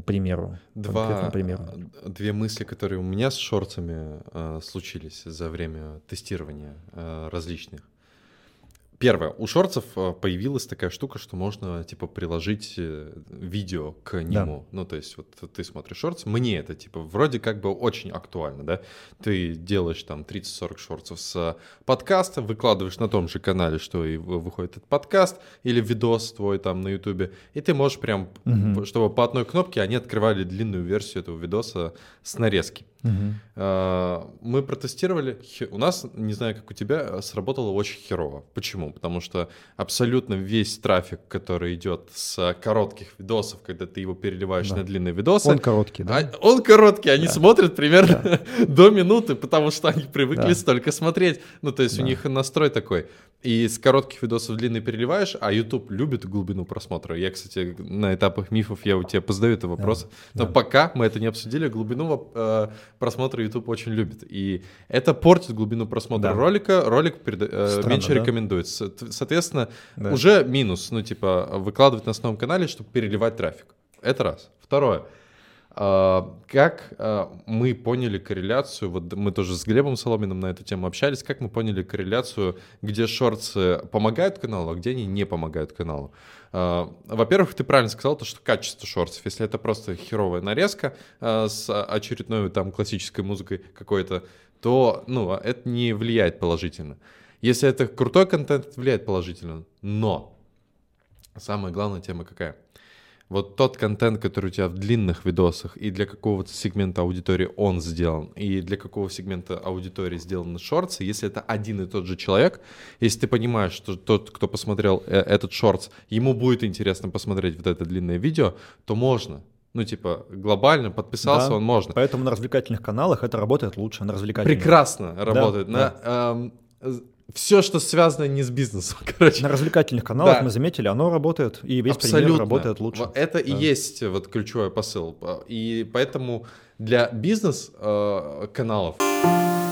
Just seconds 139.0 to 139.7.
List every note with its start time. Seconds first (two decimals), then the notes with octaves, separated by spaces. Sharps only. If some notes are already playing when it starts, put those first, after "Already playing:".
Already playing: D4 F4 G4
139.24 F3